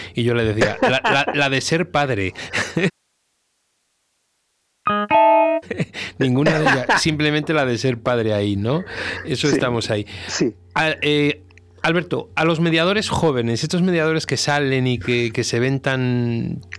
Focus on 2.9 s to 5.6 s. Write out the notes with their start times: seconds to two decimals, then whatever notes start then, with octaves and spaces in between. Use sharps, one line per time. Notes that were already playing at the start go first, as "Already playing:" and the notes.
4.87 G#3 D#6
5.11 D#4 E5 A5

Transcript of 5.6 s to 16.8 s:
Ninguna de ellas, simplemente la de ser padre ahí, ¿no? Eso Sí. estamos ahí. Sí. A- eh, Alberto, a los mediadores jóvenes, estos mediadores que salen y que, se ven tan,